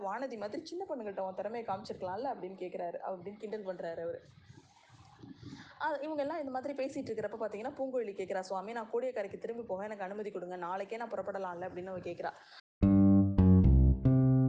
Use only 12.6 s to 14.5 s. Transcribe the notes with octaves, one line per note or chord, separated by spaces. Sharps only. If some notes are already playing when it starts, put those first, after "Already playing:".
G2
F#2
C2
C3